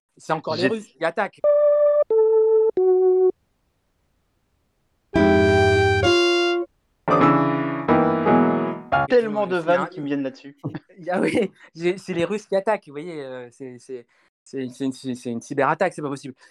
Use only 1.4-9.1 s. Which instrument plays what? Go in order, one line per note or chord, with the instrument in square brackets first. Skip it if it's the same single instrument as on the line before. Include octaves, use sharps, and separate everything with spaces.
[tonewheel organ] D5
A4
F#4
[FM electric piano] F2 G#2 [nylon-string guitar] E4 [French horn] G4 [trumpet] G5
[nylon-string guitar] F4 C#5 [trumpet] F5
[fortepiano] A1 D3 C5 D5 D6 D#6
C#3 E3 D4 E6
G2 E3 A#3 B3 D#4
B2 E3 F#3 G#3 A#3 G#4
C#2 F5 G#5 F6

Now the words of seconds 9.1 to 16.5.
Tellement de vannes un- qui me viennent là-dessus. ah oui, c'est les Russes qui attaquent, vous voyez, c'est une, une cyberattaque, c'est pas possible.